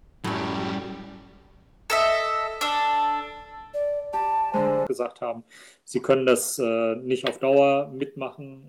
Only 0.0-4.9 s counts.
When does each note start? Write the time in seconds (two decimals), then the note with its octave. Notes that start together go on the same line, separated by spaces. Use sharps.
0.24 F#2 A2 F#3 G3
1.90 A4 D#5 E5
2.61 D4 A4
3.74 D5
4.13 G4 A5
4.54 D3 G#3 C5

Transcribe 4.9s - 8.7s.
gesagt haben, sie können das äh, nicht auf Dauer mitmachen